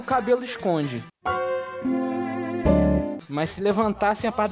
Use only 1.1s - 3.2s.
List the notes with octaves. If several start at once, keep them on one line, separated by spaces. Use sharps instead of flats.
F#4 C5 F#5 C#6 F6
A2 C4 F4
D2 F3 F#3 G#3 D4 D5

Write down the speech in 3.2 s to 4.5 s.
mas se levantassem a parte